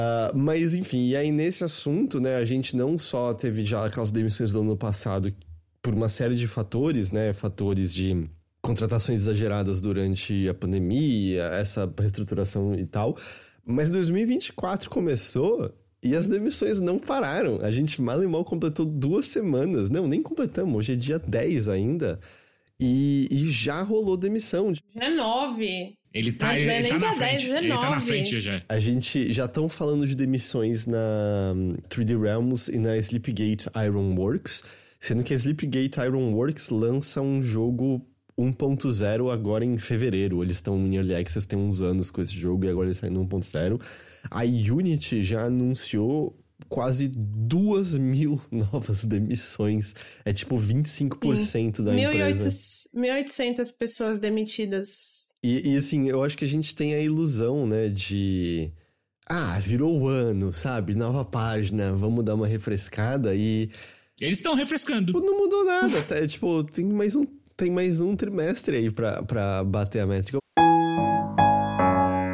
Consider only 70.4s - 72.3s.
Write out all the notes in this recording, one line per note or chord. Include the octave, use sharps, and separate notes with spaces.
E3 G#5
G#1
G#1 G#5
F#2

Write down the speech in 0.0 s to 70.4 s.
Ah, mas enfim, e aí nesse assunto, né, a gente não só teve já aquelas demissões do ano passado por uma série de fatores, né, fatores de contratações exageradas durante a pandemia, essa reestruturação e tal, mas 2024 começou e as demissões não pararam. A gente mal e mal completou duas semanas. Não, nem completamos, hoje é dia 10 ainda. E, e já rolou demissão é nove. Ele tá, Mas ele, é ele nem tá na 10, frente. dia Ele tá na 9. frente já. A gente já estão falando de demissões na hum, 3D Realms e na Sleepgate Ironworks, sendo que a Sleepgate Ironworks lança um jogo 1.0 agora em fevereiro. Eles estão em Early Access tem uns anos com esse jogo e agora eles saem no 1.0. A Unity já anunciou quase duas mil novas demissões. É tipo 25% Sim. da 1800, empresa. 1.800 pessoas demitidas. E, e assim, eu acho que a gente tem a ilusão, né, de... Ah, virou o ano, sabe? Nova página, vamos dar uma refrescada e... Eles estão refrescando. Não mudou nada, tá? É, tipo, tem mais um tem mais um trimestre aí pra, pra bater a métrica.